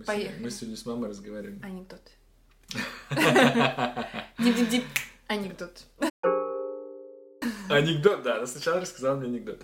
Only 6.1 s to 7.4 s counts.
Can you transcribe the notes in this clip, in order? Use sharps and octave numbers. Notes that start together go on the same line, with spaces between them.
D4 G4 G#4 A#4 C5 A5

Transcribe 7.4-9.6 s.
Анекдот, да, она сначала рассказала мне анекдот.